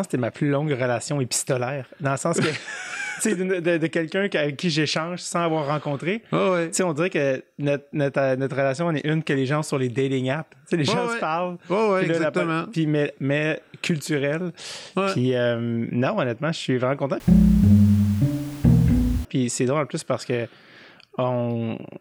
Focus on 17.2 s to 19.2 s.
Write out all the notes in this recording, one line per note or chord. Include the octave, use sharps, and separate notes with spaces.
A#1 F3 G#3
G2 G3 G#3
C#3 D4
C2 B2 E3 A#3
D#1 A1 B3